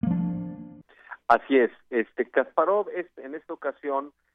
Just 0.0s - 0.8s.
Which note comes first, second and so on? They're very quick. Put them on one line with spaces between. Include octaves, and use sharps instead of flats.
A#3 F3 D4